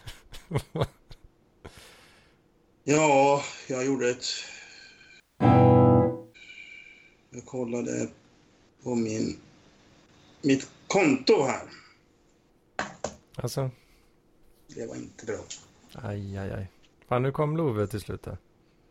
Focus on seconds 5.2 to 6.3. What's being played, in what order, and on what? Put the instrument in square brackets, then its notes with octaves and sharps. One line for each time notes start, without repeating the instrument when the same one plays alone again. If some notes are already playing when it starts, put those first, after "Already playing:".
[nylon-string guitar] E2 G2 B2 E3 D#4 G5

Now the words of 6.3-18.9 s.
Jag kollade på min... Mitt konto här. Alltså, Det var inte bra. aj, aj, aj. Fan, nu kom Love till slut där.